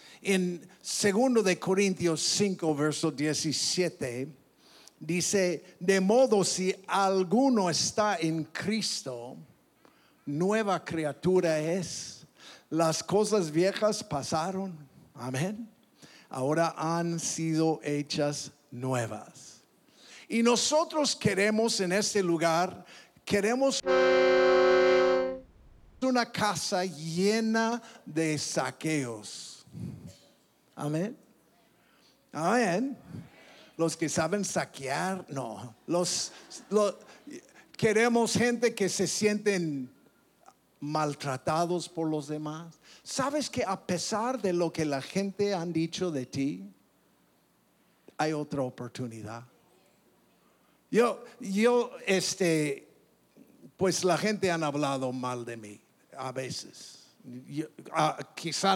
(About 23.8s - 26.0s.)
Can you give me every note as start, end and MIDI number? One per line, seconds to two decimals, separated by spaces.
23.86 25.38 54
23.86 25.38 60